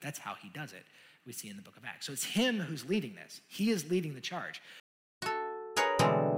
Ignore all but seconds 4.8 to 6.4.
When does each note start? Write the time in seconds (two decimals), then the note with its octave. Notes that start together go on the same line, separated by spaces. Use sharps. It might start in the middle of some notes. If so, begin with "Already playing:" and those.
5.22 F#4 A4
5.76 G#4 A#4 B4 C#5 F#5
5.99 B2 D3 E3 G3 G#3 C4